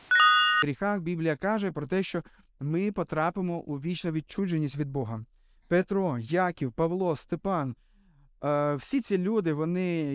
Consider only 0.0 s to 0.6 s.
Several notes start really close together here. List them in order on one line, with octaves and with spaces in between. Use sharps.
F#6 A#6 D#6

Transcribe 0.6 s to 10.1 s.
гріхах, Біблія каже про те, що ми потрапимо у вічну відчудженість від Бога. Петро, Яків, Павло, Степан. Е, всі ці люди вони